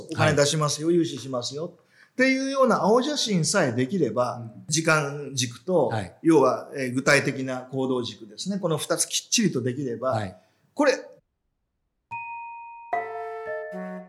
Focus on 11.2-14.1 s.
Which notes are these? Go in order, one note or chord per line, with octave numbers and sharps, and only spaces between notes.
A#5 D#7
A4 F5
D#5 A6
F#3